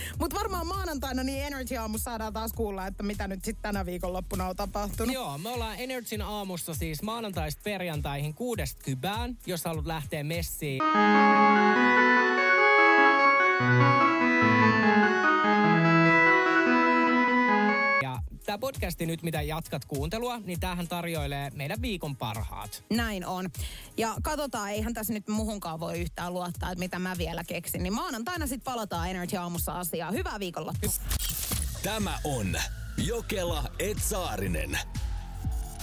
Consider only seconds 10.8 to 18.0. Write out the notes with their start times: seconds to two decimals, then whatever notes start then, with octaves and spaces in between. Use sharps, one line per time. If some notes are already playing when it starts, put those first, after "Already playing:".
Already playing: D#4
10.95 G#3
11.15 C#4
11.35 G#3
11.56 F#4
11.76 B3
11.97 A4
12.17 F#4
12.38 C#5
12.58 G#4
12.78 E4
12.98 C#4
13.19 C#5
13.40 F#4
13.60 B2
13.80 C#4
14.00 E4
14.21 B3
14.42 A2
14.62 A3
14.83 G#3
15.03 F#4
15.23 D#4
15.44 G#3
15.64 E3
15.85 E4
16.05 B4
16.26 F#4
16.46 E4
16.66 B3
16.86 E4
17.07 B3
17.28 B3
17.48 G#3
17.69 C#5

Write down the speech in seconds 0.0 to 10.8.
Mutta varmaan maanantaina niin Energy Aamu saadaan taas kuulla, että mitä nyt sitten tänä viikonloppuna on tapahtunut. Joo, me ollaan Energyn aamussa siis maanantaista perjantaihin kuudesta kybään, jos haluat lähteä messiin.